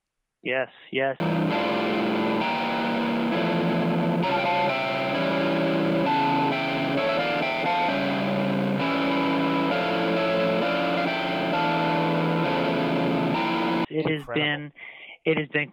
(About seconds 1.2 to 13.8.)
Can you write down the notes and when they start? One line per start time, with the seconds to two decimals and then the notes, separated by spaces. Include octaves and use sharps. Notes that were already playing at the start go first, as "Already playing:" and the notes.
Already playing: G2 E3 A3 D4 F4 G5 A#5
1.50 A2 G3 D4 F4
2.41 E3 G3 A#3 G5 A#5
3.32 E2 C#3 F3 A3 E4
4.23 C#3 G3 C#4 F4 A#5
4.31 A5
4.39 G5
4.45 F5 A5
4.69 E5 G5
5.14 E3 G3 C#4 E4
6.05 E2 C#3 A5
6.52 E5 G5
6.97 E2 D3 F3 C#5 E5
7.09 E5
7.19 D5 F5
7.42 E5 G5
7.66 F5 A5
7.88 C#3 G3 C#4 E5 G5
8.80 E3 G3 C#4 E4
9.70 A2 F3 A3 C#4 E4 D5 F5
10.16 C#5 E5
10.61 D3 F3 C#4 E4 D5 F5
10.97 F5
11.07 E5 G5
11.53 E2 E3 A3 D4 F5 A5
12.44 E2 C#3 F3 A3
13.35 D3 F3 A#3 E4 G5 A#5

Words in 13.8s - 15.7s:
It has Incredible. been. It has been.